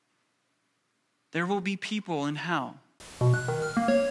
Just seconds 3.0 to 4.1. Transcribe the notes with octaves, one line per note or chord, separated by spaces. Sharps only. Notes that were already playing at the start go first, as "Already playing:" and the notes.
B2
F#6
D#3
F6
A#3
C#5